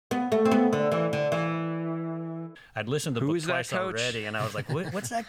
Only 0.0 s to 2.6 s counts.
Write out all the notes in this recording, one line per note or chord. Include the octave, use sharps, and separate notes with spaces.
B3
A3
C4
B3
D3
E3
D3
E3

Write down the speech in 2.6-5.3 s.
I'd listened to the Who book twice already, and I was like, what, "What's that